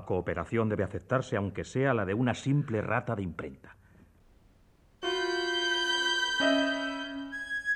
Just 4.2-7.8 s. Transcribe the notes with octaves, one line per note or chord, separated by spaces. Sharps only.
F4 F#4 B5 G6
C#4 D#5 E5
G#6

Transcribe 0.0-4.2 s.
cooperación debe aceptarse, aunque sea la de una simple rata de imprenta.